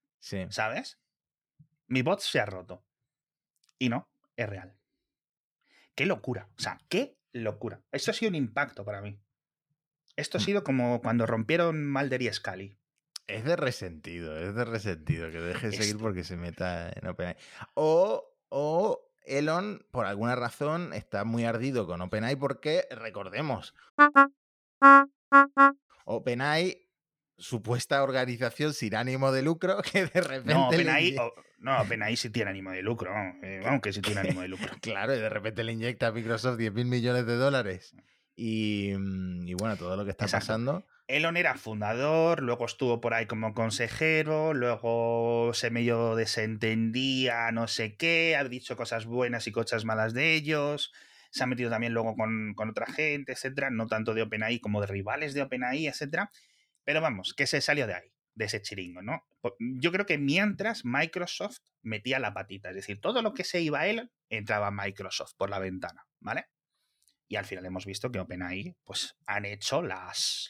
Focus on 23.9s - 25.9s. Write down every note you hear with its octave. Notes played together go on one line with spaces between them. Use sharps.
D4
C#4
C#4
C#4
C#4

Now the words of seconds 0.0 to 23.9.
Sí. ¿sabes? Mi bot se ha roto. Y no, es real. Qué locura. O sea, qué locura. Esto ha sido un impacto para mí. Esto ha Hmm. sido como cuando rompieron Mulder y Scully. Es de resentido, es de resentido que deje de seguir porque se meta en OpenAI. O, o Elon, por alguna razón, está muy ardido con OpenAI porque, recordemos,